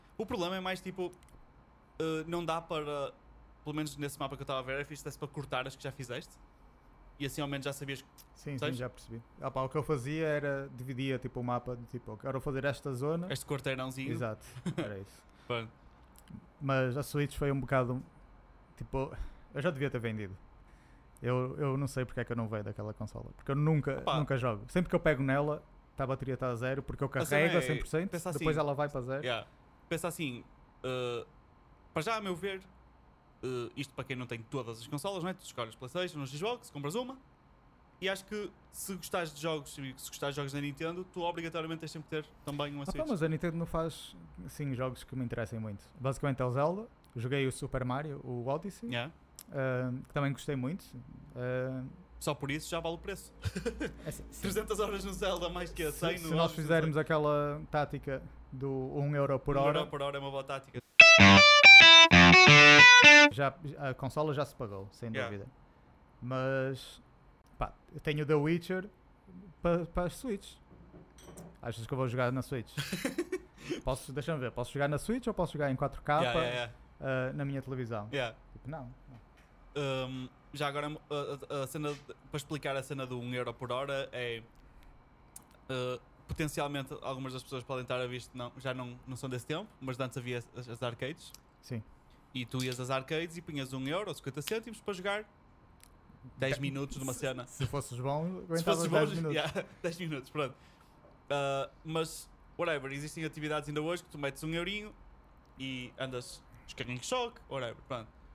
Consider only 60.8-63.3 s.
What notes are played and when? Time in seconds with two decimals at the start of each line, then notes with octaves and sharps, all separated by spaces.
61.01 E5
61.20 G2
61.37 D5
61.65 G5
61.82 E4
62.13 F2
62.34 F#4
62.48 D3
62.79 B4
63.04 D4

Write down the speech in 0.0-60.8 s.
O problema é mais tipo, eh, não dá para, pelo menos nesse mapa que eu estava a ver, é fixe para cortar as que já fizeste. E assim ao menos já sabias. sim, sim, já percebi. Opá, o que eu fazia era dividia tipo o mapa de tipo, quero fazer esta zona. Este quarteirãozinho. Exato, era isso. Mas a Switch foi um bocado. Tipo, eu já devia ter vendido. Eu, eu não sei porque é que eu não veio daquela consola. Porque eu nunca, Opa. nunca jogo. Sempre que eu pego nela, tá, a bateria está a zero. Porque eu carrego a é, 100%, pensa depois assim, ela vai para zero. Yeah. Pensa assim, eh, para já, a meu ver, eh, isto para quem não tem todas as consolas, não é? Tu escolhes Playstation, no Xbox, compras uma. E acho que se gostares de jogos, se gostares de jogos da Nintendo, tu obrigatoriamente tens sempre que ter também uma Ah, Switch. mas a Nintendo não faz assim, jogos que me interessem muito. Basicamente é o Zelda. Joguei o Super Mario, o Odyssey, Yeah. ah, que também gostei muito. Ah, Só por isso já vale o preço. é se- 300 horas no Zelda, mais que a 100 se, no se nós fizermos aquela tática do 1 euro por um hora, euro por hora é uma boa tática.